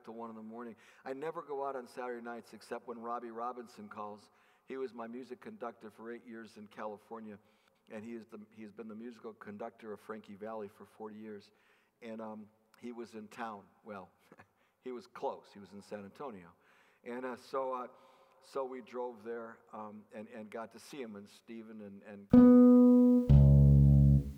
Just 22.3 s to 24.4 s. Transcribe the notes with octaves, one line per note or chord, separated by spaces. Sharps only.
B3
C#2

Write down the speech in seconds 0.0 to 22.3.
till 1 in the morning. I never go out on Saturday nights except when Robbie Robinson calls. He was my music conductor for eight years in California, and he, is the, he has been the musical conductor of Frankie Valli for 40 years. And um, he was in town. Well, he was close. He was in San Antonio. And uh, so, uh, so we drove there um, and, and got to see him, and Stephen and, and